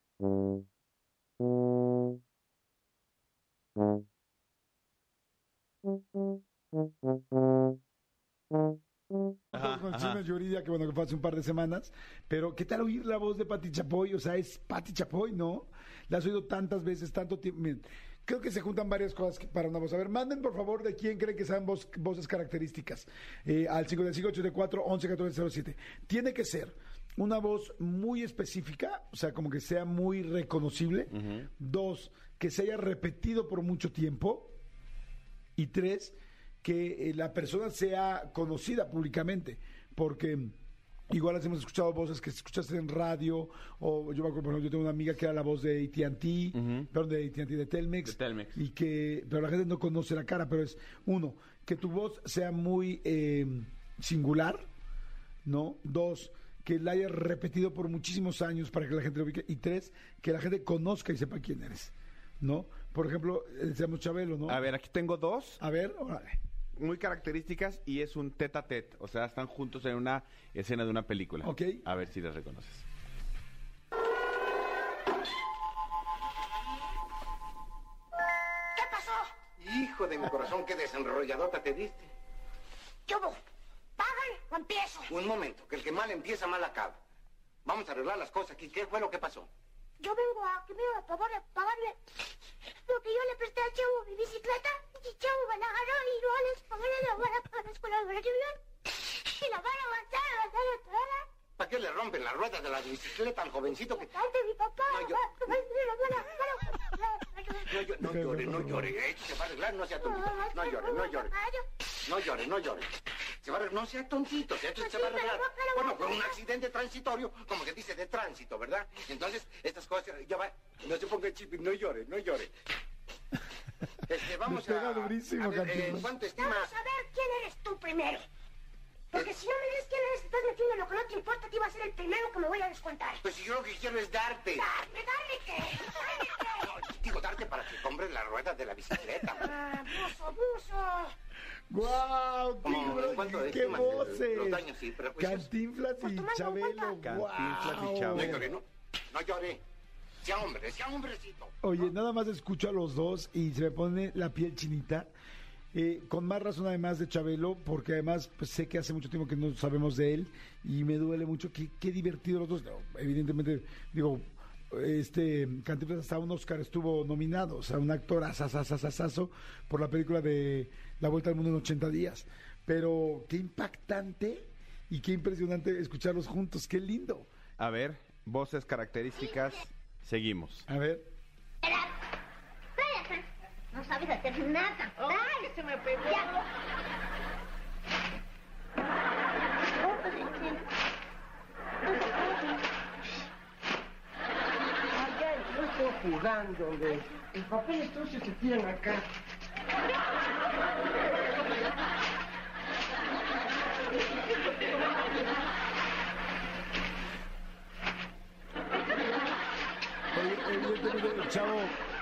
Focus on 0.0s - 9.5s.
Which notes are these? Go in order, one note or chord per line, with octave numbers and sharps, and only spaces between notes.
G2
B2
G#2
G3
G3
D#3
C3
C3
D#3
G3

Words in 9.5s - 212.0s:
Ajá, Estamos con el chisme Yuridia, que bueno, que fue hace un par de semanas. Pero, ¿qué tal oír la voz de Pati Chapoy? O sea, es Pati Chapoy, ¿no? La has oído tantas veces, tanto tiempo. Miren, creo que se juntan varias cosas que- para una voz. A ver, manden por favor de quién creen que sean voz- voces características. Eh, al 5584 111407. Tiene que ser una voz muy específica, o sea, como que sea muy reconocible. Dos, que se haya repetido por mucho tiempo. Y tres, que eh, la persona sea conocida públicamente, porque igual hemos escuchado voces que escuchaste en radio, o yo me acuerdo, por ejemplo, yo tengo una amiga que era la voz de AT&T, perdón, de AT&T, de Telmex, De Telmex. y que, pero la gente no conoce la cara, pero es, uno, que tu voz sea muy eh, singular, ¿no? Dos, que la hayas repetido por muchísimos años para que la gente lo ubique. Y tres, que la gente conozca y sepa quién eres, ¿no? Por ejemplo, eh, decíamos Chabelo, ¿no? A ver, aquí tengo dos A ver, órale. muy características y es un tete a tete. O sea, están juntos en una escena de una película. Ok. A ver si las reconoces. ¿Qué pasó? Hijo de mi corazón, qué desenrolladota te diste. ¿Qué hubo? ¿Pagan o empiezo? Un momento, que el que mal empieza, mal acaba. Vamos a arreglar las cosas aquí. ¿Qué fue lo que pasó? Yo vengo a que me a favor de pagarle porque yo le presté al chavo mi bicicleta y chavo me la agarró y no les pagaré la vara para la escuela de. Y la van a avanzar, avanzar, avanzar. ¿Para qué le rompen las ruedas de la bicicleta al jovencito que... Ante mi papá. No, yo- No, llo- no llore, no llore. Esto se va a arreglar, no sea tontito. No llore, no llore. No llore, no llore. Se va a arreglar, no sea tontito, esto se va a arreglar. Bueno, fue un accidente transitorio, como que dice de tránsito, ¿verdad? Entonces, estas cosas, ya va, no se ponga el chip, no llore, no llore. Este, vamos a... durísimo, a ver. ¿En cuánto estima? Vamos a ver quién eres tú primero. Porque si no me dices quién eres, estás metiendo lo que no te importa, te iba a ser el primero que me voy a descontar. Pues si yo lo que quiero es darte. Dame, dame qué, dame qué. Digo, darte para que compres las ruedas de la bicicleta. Ah, buzo, buzo. ¡Guau! ¡Qué, Como, gro- ¿en cuánto qué voces! los daños y prejuicios? Cantinflas Pues y en Chabelo. Cantinflas y. Chabelo. No llore, no, no llore. Sea hombre, sea hombrecito. Oye, nada más escucho a los dos y se me pone la piel chinita. Eh, con más razón además de Chabelo, porque además pues, sé que hace mucho tiempo que no sabemos de él y me duele mucho. Qué, qué divertido los dos. No, evidentemente, digo, este Cantinflas hasta un Oscar estuvo nominado, o sea, un actor asasasasasazo por la película de La Vuelta al Mundo en 80 días. Pero qué impactante y qué impresionante escucharlos juntos, qué lindo. A ver, voces características. Seguimos. A ver. No sabes hacer nada. ¡Ay, se me pegó! No estoy jugando, hombre. El papel es sucio se tiran acá. Oye, evidentemente, el chavo,